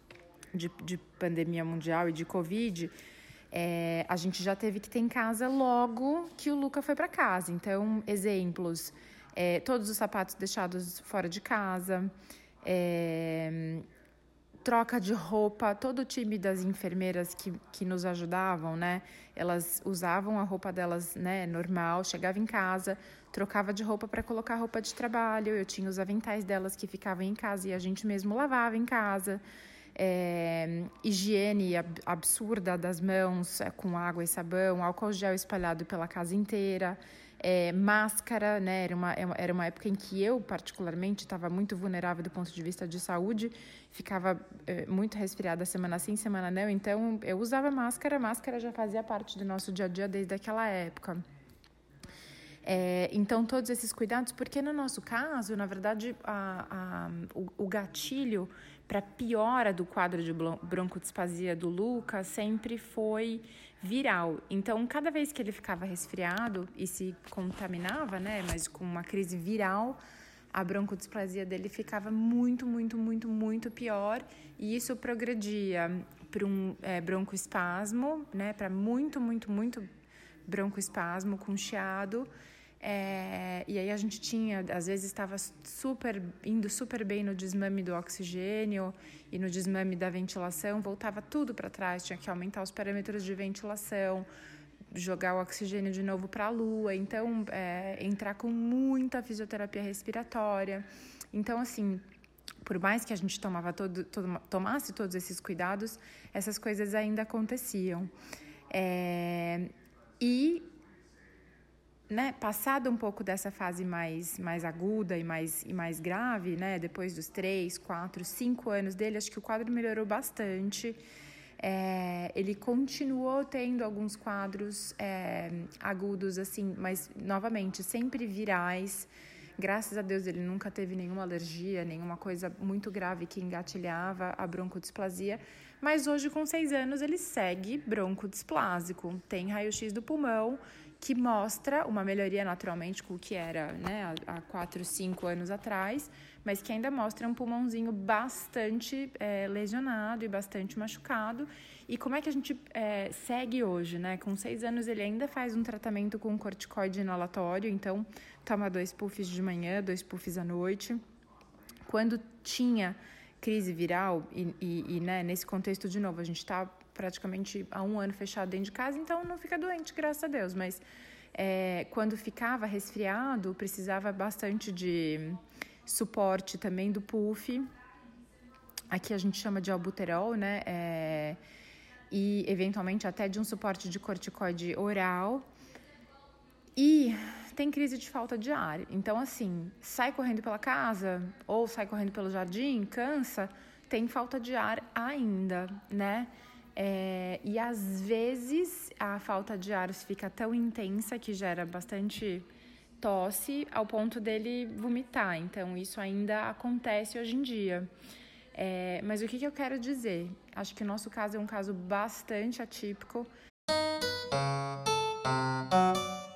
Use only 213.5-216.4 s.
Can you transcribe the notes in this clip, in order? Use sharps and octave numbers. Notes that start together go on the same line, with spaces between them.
D#4
B4
C#3
A4
C3
F#3
D5